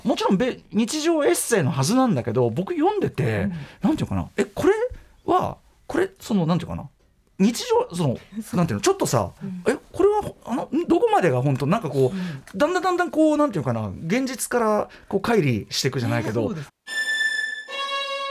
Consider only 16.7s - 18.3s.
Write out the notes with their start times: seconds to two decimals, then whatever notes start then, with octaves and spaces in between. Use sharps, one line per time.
16.89 A6
17.68 C#5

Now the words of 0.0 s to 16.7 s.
もちろんべ日常エッセイのはずなんだけど僕読んでて、なんていうのかな。えこれはこれそのなんていうかな日常そのなんていうのちょっとさ、えこれはあのんどこまでが本当なんかこう、だんだんだんだんこうなんていうかな現実からこう乖離していくじゃないけど、ね。